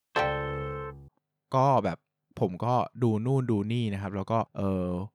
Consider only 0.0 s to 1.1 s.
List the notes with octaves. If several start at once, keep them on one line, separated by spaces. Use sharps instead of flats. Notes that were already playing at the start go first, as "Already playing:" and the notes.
C#2 G3 F4 G4 A4 C5